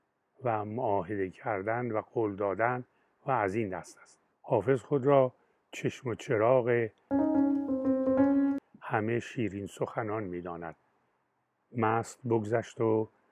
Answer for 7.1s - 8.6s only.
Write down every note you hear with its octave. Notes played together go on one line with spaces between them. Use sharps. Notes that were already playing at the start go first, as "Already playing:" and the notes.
C#4
D#4
C#4
C4
C4
C4
C#4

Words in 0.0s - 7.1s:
و معاهده کردن و قول دادن و از این دست است. حافظ خود را چشم و چراغ